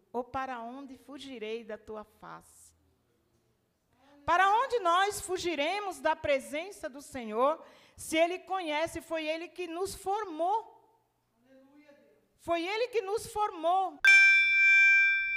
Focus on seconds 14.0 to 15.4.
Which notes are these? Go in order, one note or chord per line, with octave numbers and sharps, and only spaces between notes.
G6 D7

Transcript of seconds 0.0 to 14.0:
Ou para onde fugirei da tua face? Para onde nós fugiremos da presença do Senhor, se Ele conhece, foi Ele que nos formou. Foi Ele que nos formou.